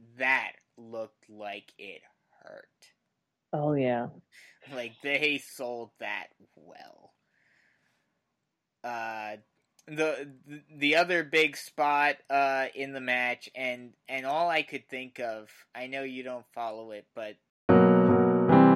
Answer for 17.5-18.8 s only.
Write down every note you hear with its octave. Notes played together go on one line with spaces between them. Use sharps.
B2 F#3 A#3
B2 F#3 A#3
C3 E3 G3 C4